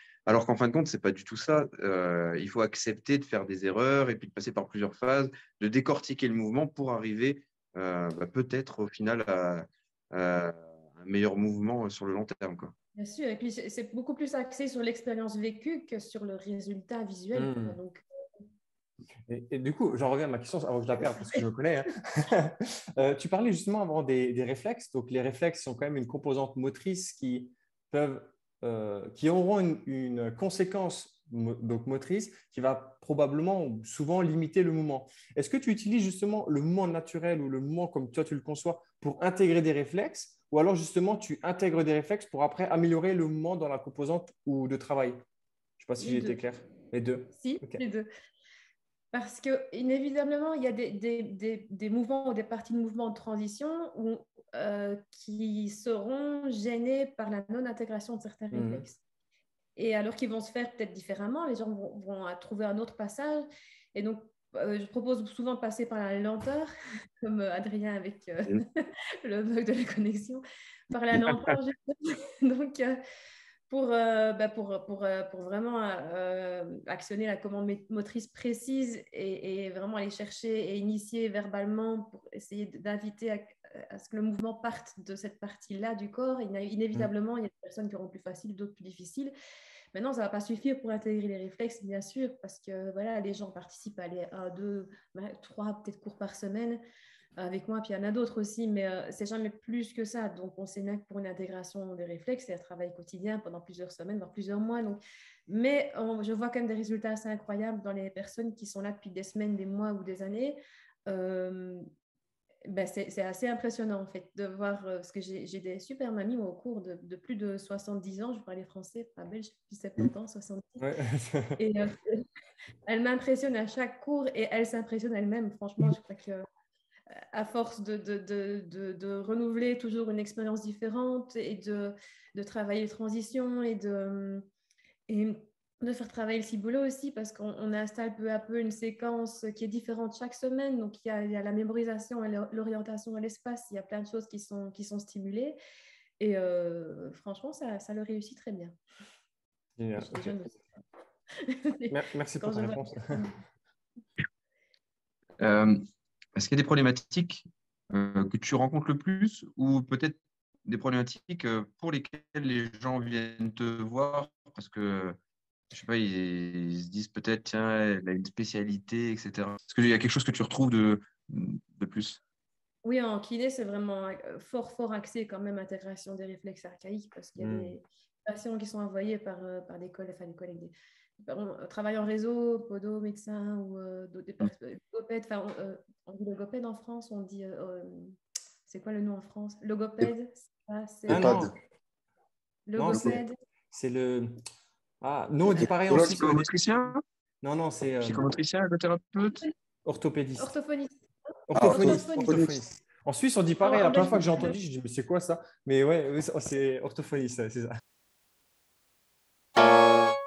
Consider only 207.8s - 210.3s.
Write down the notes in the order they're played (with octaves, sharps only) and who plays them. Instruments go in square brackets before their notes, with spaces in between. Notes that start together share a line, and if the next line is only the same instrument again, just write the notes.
[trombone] A#2 [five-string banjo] A3 A#3 A4 [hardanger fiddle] C#5 C#6 [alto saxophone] G#5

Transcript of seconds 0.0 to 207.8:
alors qu'en fin de compte, ce n'est pas du tout ça. Euh, il faut accepter de faire des erreurs et puis de passer par plusieurs phases, de décortiquer le mouvement pour arriver euh, bah, peut-être au final à, un meilleur mouvement sur le long terme. Quoi. Bien sûr, et puis c'est beaucoup plus axé sur l'expérience vécue que sur le résultat visuel. Mmh. Donc, et, du coup, j'en reviens à ma question avant que je la perde parce que je me connais. Hein. Euh, tu parlais justement avant des, réflexes. Donc, les réflexes sont quand même une composante motrice qui, peuvent, euh, qui auront une, conséquence donc motrice qui va probablement souvent limiter le mouvement. Est-ce que tu utilises justement le mouvement naturel ou le mouvement comme toi tu le conçois pour intégrer des réflexes? Ou alors justement tu intègres des réflexes pour après améliorer le mouvement dans la composante ou de travail? Je ne sais pas si j'ai été clair. Les deux. Si, les deux. Parce que inévitablement, il y a des, des, des, mouvements ou des parties de mouvement de transition où, euh, qui seront gênés par la non-intégration de certains mhm. réflexes. Et alors qu'ils vont se faire peut-être différemment, les gens vont, vont, trouver un autre passage. Et donc, euh, je propose souvent de passer par la lenteur, comme Adrien avec euh, le bug de la connexion, par la lenteur. donc, pour, euh, bah pour, pour, euh, pour, vraiment euh, actionner la commande motrice précise et, vraiment aller chercher et initier verbalement pour essayer d'inviter à, ce que le mouvement parte de cette partie-là du corps. Inévitablement, il y a des personnes qui auront plus facile, d'autres plus difficiles. Maintenant, ça ne va pas suffire pour intégrer les réflexes, bien sûr, parce que voilà, les gens participent à aller à deux, trois, peut-être cours par semaine avec moi, puis il y en a d'autres aussi, mais euh, c'est jamais plus que ça. Donc, on sait bien que pour une intégration des réflexes, c'est un travail quotidien pendant plusieurs semaines, voire plusieurs mois. Donc, mais je vois quand même des résultats assez incroyables dans les personnes qui sont là depuis des semaines, des mois ou des années. Euh, ben c'est assez impressionnant en fait de voir, euh, parce que j'ai des super mamies au cours de, plus de 70 ans, je parle français, pas belge, plus 70 ans, 70. Et elle m'impressionne à chaque cours et elle s'impressionne elle-même. Franchement, je crois que à force de, de, de, de, renouveler toujours une expérience différente et de, travailler les transitions et de, et de faire travailler le ciboulot aussi parce qu'on installe peu à peu une séquence qui est différente chaque semaine. Donc, il y a, il y a la mémorisation et l'orientation à l'espace. Il y a plein de choses qui sont, qui sont stimulées. Et euh, franchement, ça, ça, le réussit très bien. Merci pour ta réponse. euh, est-ce qu'il y a des problématiques euh, que tu rencontres le plus ou peut-être des problématiques euh, pour lesquelles les gens viennent te voir parce que je sais pas, ils, se disent peut-être, tiens, elle a une spécialité, etc. Est-ce qu'il y a quelque chose que tu retrouves de, de plus? Oui, en kiné, c'est vraiment euh, fort, fort axé quand même intégration des réflexes archaïques parce qu'il y a hmm. des patients qui sont envoyés par, par des collègues, enfin des collègues, euh, travail en réseau, podo, médecin ou euh, des mm. euh, logopède. Enfin, on, dit logopède en France, on dit. c'est quoi le nom en France? Logopède C'est ah, Logopède. C'est le. Ah, nous, on dit pareil en Psychomotricien Non, non, c'est. Psychomotricien, ergothérapeute? Orthopédiste. Orthophoniste. Orthophoniste. Orthophoniste. En Suisse, on dit pareil. La première fois que j'ai entendu, je dis, mais c'est quoi ça? Mais ouais, c'est orthophonie, c'est ça.